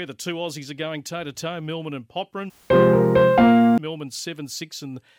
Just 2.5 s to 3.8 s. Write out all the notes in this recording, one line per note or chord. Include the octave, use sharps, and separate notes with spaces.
C3 F3 G#3 C5
A#4
C5
A#2 A#3 F5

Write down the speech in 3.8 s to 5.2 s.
Millman 7 6 and